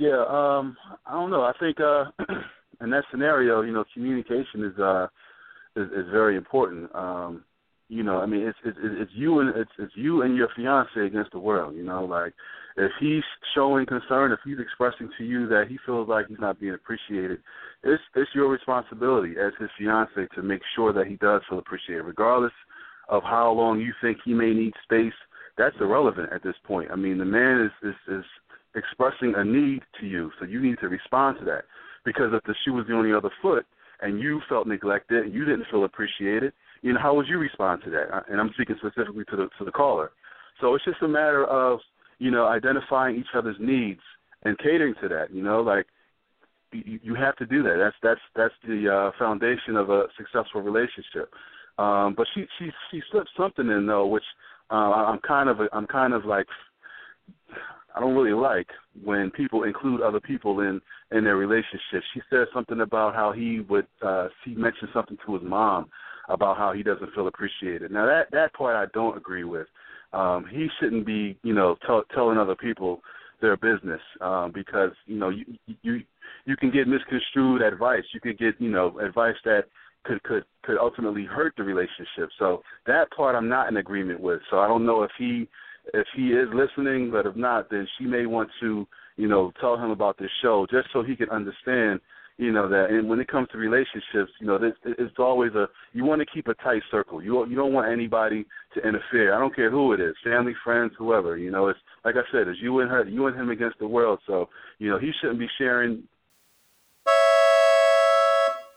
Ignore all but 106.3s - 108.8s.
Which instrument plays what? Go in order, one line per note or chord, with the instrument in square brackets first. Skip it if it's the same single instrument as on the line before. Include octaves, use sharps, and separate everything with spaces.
[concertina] C#5 E5